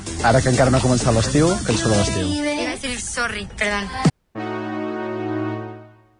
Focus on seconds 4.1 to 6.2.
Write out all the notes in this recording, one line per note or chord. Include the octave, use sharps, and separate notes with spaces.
A2 D#4 F#4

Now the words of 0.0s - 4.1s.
Ara que encara no ha començat l'estiu, cançó de l'estiu. Sorry, perdón.